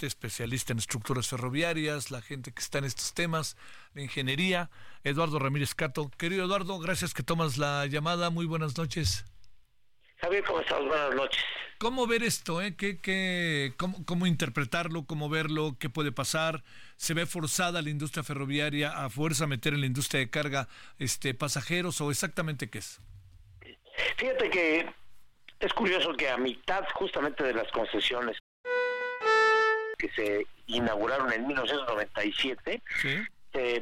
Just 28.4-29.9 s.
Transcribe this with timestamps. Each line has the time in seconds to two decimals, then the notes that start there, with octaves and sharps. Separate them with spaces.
28.67 B4
29.22 A4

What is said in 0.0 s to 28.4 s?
especialista en estructuras ferroviarias, la gente que está en estos temas, la ingeniería? Eduardo Ramírez Cato. Querido Eduardo, gracias que tomas la llamada. Muy buenas noches. Javier, ¿cómo estás? Buenas noches. ¿Cómo ver esto? Eh? ¿Qué, qué, cómo, ¿Cómo interpretarlo? ¿Cómo verlo? ¿Qué puede pasar? ¿Se ve forzada la industria ferroviaria a fuerza a meter en la industria de carga este, pasajeros o exactamente qué es? Fíjate que es curioso que a mitad justamente de las concesiones